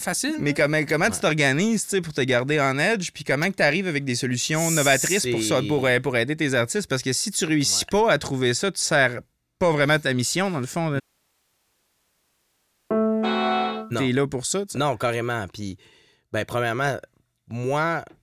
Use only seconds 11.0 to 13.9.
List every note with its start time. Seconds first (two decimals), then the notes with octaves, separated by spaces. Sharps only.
12.91 A3
13.23 C3 E3 F#4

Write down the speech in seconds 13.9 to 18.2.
Tu es là pour ça. Non, carrément. Puis, ben, premièrement, moi,